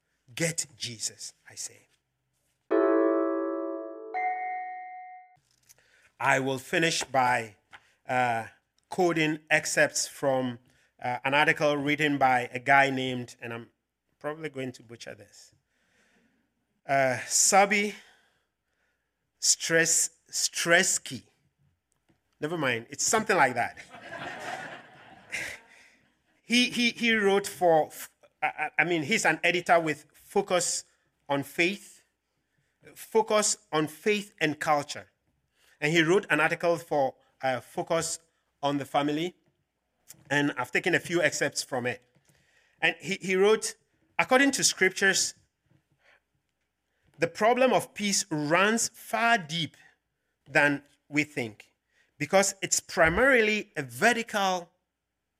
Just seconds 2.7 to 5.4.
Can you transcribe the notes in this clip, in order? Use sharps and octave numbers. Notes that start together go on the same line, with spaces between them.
E4 F4 G4 A4 C#5 E5
F#5 A#6 C7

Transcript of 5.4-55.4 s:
I will finish by uh, quoting excerpts from uh, an article written by a guy named, and I'm probably going to butcher this, uh, Sabi Stress Stresky. Never mind, it's something like that. he, he, he wrote for, I, I mean, he's an editor with Focus on Faith, Focus on Faith and Culture. And he wrote an article for uh, Focus on the Family. And I've taken a few excerpts from it. And he, he wrote, according to scriptures, the problem of peace runs far deep than we think because it's primarily a vertical